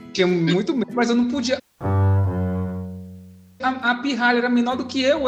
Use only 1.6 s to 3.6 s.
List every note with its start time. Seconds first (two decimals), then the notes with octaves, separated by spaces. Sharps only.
1.81 G2
2.28 F#2